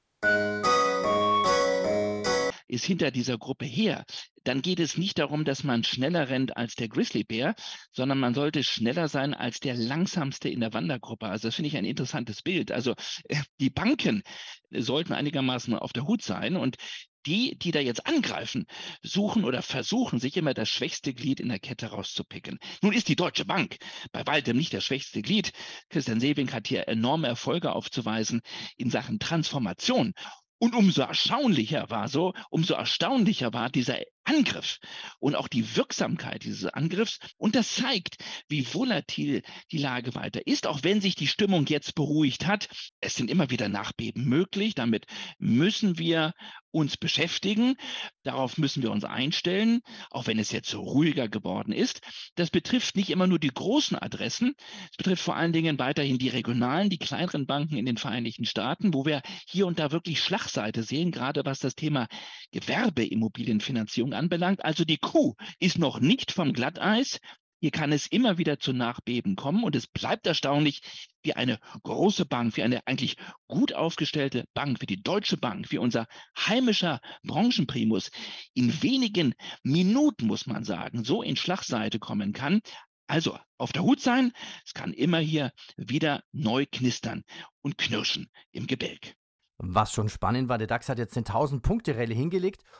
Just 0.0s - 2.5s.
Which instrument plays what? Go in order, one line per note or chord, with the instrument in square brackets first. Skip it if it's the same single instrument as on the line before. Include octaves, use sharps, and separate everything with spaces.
[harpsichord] G#2 [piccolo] F#6
[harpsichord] F#3 C#4 B4 [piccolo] D#6
[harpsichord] G#2 [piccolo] C#6
[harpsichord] F#3 C#4 B4
G#2
F#3 C#4 B4